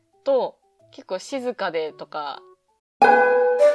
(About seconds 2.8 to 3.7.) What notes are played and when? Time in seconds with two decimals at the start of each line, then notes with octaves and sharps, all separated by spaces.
3.02 B4 G#5
3.59 D5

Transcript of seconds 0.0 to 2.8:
と、結構静かでとか、